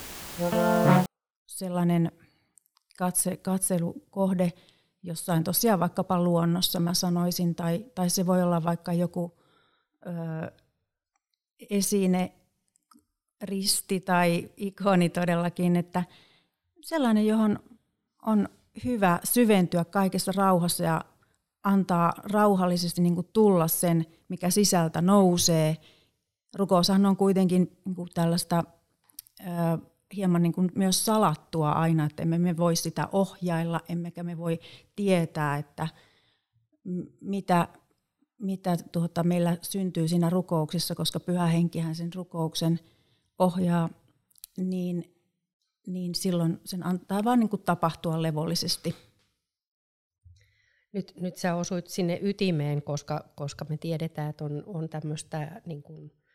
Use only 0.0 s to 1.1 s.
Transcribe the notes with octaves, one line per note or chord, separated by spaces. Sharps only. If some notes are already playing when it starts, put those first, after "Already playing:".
F3
F3 A3
D3 F#3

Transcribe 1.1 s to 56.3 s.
sellainen katse, katselukohde jossain tosiaan vaikkapa luonnossa, mä sanoisin, tai, tai se voi olla vaikka joku ö, esine, risti tai ikoni todellakin, että sellainen, johon on hyvä syventyä kaikessa rauhassa ja antaa rauhallisesti niin tulla sen, mikä sisältä nousee. Rukoushan on kuitenkin niin tällaista hieman niin kuin myös salattua aina, että emme me voi sitä ohjailla, emmekä me voi tietää, että mitä, mitä tuota meillä syntyy siinä rukouksessa, koska pyhä henkihän sen rukouksen ohjaa, niin, niin silloin sen antaa vaan niin tapahtua levollisesti. Nyt, nyt sä osuit sinne ytimeen, koska, koska me tiedetään, että on, on tämmöistä niin kuin